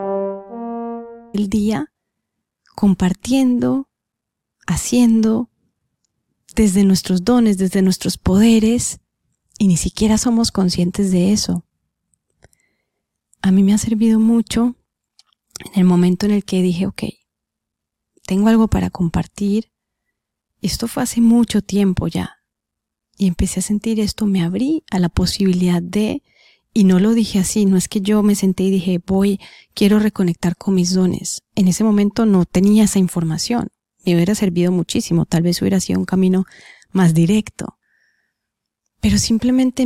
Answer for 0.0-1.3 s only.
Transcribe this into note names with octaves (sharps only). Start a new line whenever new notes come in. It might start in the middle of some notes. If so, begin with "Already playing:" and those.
Already playing: G3
A#3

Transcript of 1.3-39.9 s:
el día compartiendo, haciendo, desde nuestros dones, desde nuestros poderes, y ni siquiera somos conscientes de eso. A mí me ha servido mucho en el momento en el que dije, ok, tengo algo para compartir. Esto fue hace mucho tiempo ya. Y empecé a sentir esto, me abrí a la posibilidad de, y no lo dije así, no es que yo me senté y dije, voy, quiero reconectar con mis dones. En ese momento no tenía esa información. Me hubiera servido muchísimo, tal vez hubiera sido un camino más directo. Pero simplemente